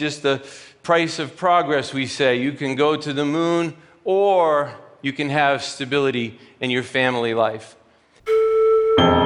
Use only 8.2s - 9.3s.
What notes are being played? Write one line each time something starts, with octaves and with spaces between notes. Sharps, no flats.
A4
E1 F2 G7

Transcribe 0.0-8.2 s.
just the price of progress, we say. You can go to the moon or you can have stability in your family life.